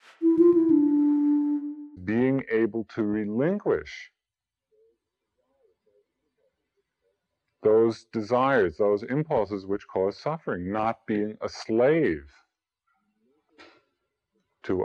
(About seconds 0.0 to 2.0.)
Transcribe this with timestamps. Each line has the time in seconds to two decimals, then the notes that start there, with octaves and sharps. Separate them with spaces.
0.22 E4
0.39 F4
0.54 E4
0.70 D4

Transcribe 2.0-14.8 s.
being able to relinquish those desires, those impulses which cause suffering, not being a slave to